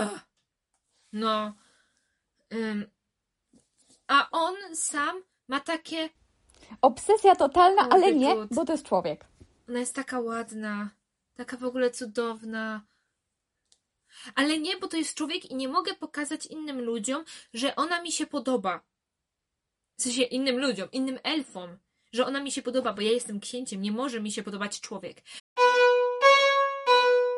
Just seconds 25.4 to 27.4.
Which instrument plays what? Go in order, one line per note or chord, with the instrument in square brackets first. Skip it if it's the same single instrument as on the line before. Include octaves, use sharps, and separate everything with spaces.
[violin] B4
C#5
B4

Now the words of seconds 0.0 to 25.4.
No. A on sam ma takie. Obsesja totalna, ale nie, bo to jest człowiek. Ona jest taka ładna, taka w ogóle cudowna. Ale nie, bo to jest człowiek i nie mogę pokazać innym ludziom, że ona mi się podoba. W sensie innym ludziom, innym elfom, że ona mi się podoba, bo ja jestem księciem, nie może mi się podobać człowiek.